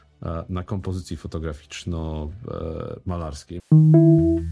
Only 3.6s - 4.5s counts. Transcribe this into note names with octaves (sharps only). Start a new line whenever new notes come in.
D#3
E4
E2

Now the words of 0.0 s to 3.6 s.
E, na kompozycji fotograficzno-malarskiej.